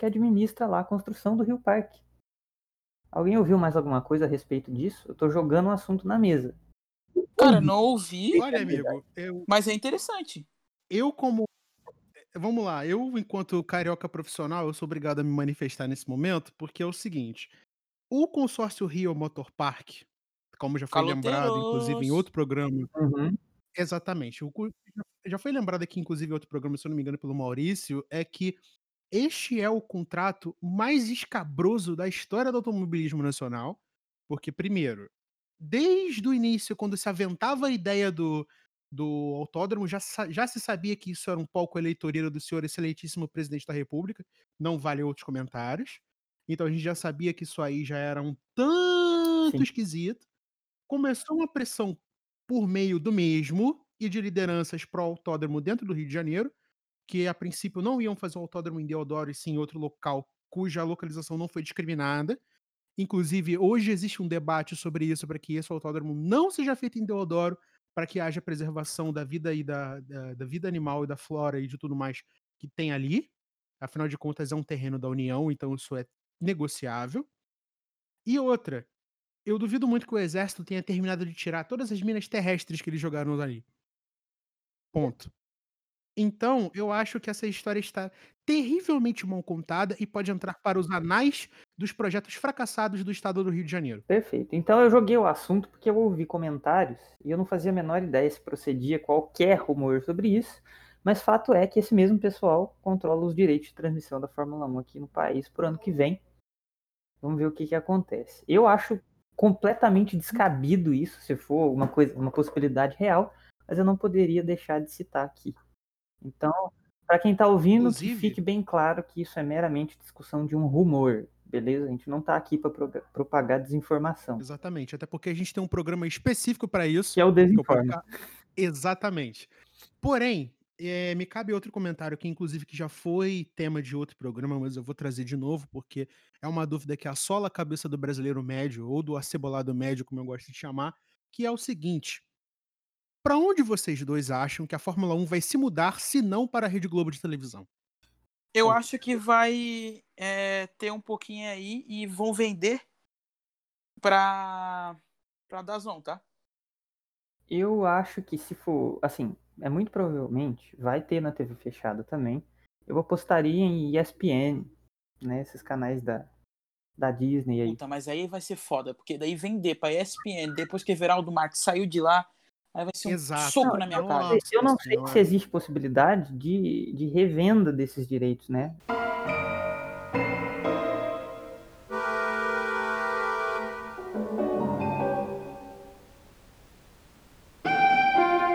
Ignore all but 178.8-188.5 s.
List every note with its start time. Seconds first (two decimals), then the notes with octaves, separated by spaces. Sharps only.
178.89 A#3 E5 F5 B5 F6
179.25 F#1 D#5 D7
180.13 A#1 A#3 C#4 B4 C7 E7
180.64 E4 A#4 C5 D#5
181.91 A3 G4 A#4 B4
183.98 F#4
184.14 G#3 A3 B4 D5
184.37 A3 C#4 D4 F#4 D5 D#5
184.56 F#1 G2 A#5
184.77 C#2 G4 A5 D#7
184.99 C#4 G4 B4 C#5
187.65 G5
188.15 F4